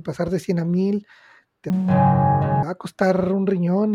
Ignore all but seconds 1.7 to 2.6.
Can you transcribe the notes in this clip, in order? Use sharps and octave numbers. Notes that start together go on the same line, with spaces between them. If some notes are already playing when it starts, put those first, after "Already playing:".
Already playing: F#3
G#1 F#2 C#3 G#3
C#3 G#3